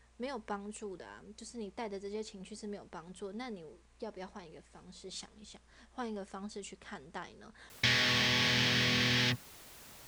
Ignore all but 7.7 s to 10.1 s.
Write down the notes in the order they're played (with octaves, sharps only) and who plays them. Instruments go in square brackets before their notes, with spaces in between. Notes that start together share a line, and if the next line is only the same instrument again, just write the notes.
[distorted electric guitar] B2 G#3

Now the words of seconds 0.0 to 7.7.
没有帮助的啊，就是你带的这些情绪是没有帮助。那你要不要换一个方式想一想，换一个方式去看待呢？